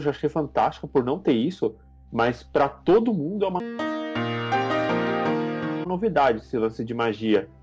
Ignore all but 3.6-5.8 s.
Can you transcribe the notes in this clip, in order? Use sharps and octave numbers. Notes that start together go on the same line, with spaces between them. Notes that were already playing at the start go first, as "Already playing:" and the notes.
Already playing: A#3
D#4
A#2
C4 G4 G5
D#4 D#5
F3 A#3 A#4
G4
D#3 A#3 A#4
D#3